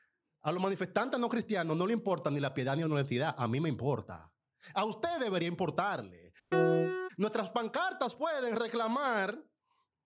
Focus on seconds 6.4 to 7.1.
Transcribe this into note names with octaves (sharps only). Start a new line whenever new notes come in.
E3 F#4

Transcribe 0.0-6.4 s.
A los manifestantes no cristianos no le importa ni la piedad ni la honestidad, a mí me importa. A usted debería importarle.